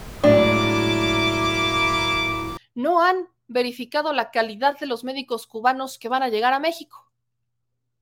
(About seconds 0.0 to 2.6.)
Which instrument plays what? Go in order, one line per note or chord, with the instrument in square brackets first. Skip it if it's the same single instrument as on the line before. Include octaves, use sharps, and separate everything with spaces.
[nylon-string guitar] A2 F#3 G#3 [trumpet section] A#3 E4 D6 [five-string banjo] D4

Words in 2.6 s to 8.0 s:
no han verificado la calidad de los médicos cubanos que van a llegar a México.